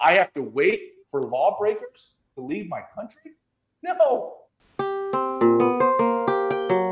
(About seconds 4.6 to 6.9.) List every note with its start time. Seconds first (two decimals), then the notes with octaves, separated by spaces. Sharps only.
4.79 G4
5.13 C4
5.41 A#2
5.60 B3
5.80 C5
5.99 A#3
6.28 G4
6.51 G5
6.70 F#3